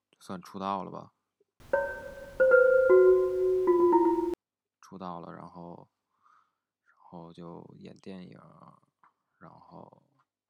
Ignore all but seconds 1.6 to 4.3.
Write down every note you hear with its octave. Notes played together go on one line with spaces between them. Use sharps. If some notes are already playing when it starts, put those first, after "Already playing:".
C#5
C5
B4
F#4
F4
F4
E4
E4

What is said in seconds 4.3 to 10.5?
出道了，然后然后就演电影，然后